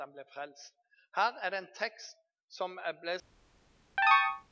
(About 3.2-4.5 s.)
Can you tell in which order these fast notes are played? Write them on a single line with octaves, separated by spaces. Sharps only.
G5 A5 D#6 C#6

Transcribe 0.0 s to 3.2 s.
han blir frelst. Her er det en tekst som ble